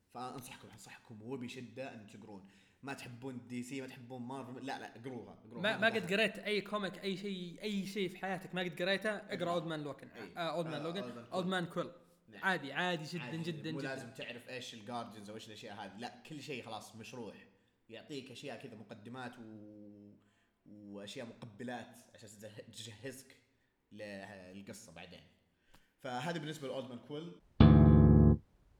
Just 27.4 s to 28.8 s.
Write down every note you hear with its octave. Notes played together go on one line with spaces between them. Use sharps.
D2 G#2 E3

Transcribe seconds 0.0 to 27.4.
فانصحكم أنصحكم وبشده أن تقرون. ما تحبون دي سي ما تحبون مارفل لا لا اقروها اقروها. ما ما قد قريت أي comic أي شيء أي شيء في حياتك ما قد قريته اقرأ Old Man Logan. Old Man Man Old Man Quill نعم. عادي عادي جدا عادي، جدا مو لازم تعرف إيش ال Guardians أو إيش الأشياء هذه. لا كل شيء خلاص مشروح يعطيك أشياء كذا مقدمات و... وأشياء مقبلات عشان تجه- تجهزك للقصة بعدين. فهذا بالنسبة ل Old Man Quill.